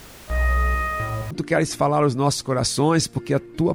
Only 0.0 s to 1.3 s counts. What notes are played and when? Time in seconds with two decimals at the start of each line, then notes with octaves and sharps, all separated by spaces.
0.30 B1 D#5
1.00 A2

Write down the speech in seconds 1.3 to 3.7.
que tu queres falar aos nossos corações, porque a tua